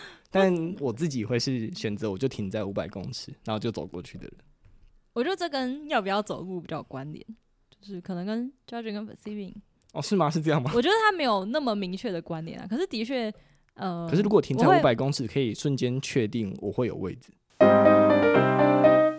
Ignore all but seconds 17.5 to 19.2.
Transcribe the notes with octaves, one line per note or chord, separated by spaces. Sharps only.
G#2 G3 C4 D#4 D#5
D#4 D#5
D4 D5
A#4
C3 G3 C4 D#4 C5
D4 D5
D#4 D#5